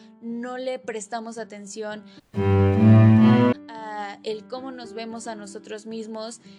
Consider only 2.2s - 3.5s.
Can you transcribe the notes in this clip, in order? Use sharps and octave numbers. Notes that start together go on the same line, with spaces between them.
G2 G3
A2 A3
B2 B3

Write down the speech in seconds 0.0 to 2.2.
no le prestamos atención